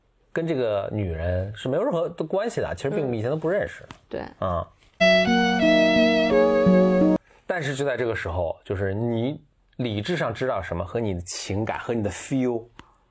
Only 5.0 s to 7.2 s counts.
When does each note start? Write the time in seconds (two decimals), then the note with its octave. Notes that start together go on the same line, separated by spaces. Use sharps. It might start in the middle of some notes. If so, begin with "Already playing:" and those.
Already playing: F#3 E5
5.27 A#3 F#5
5.62 D#4 E5
5.96 A#3
6.32 G#4 C#5
6.66 F#3
7.01 D#4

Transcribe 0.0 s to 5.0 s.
跟这个女人是没有任何的关系的，其实并以前都不认识。对，啊，